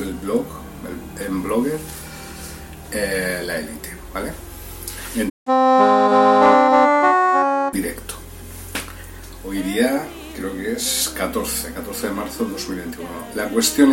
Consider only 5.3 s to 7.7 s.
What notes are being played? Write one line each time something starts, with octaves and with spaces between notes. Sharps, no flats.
C4
G#3
C4
D4
D4
F#4
C#4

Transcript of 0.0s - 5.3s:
del blog, en Blogger, eh, la élite, ¿vale? En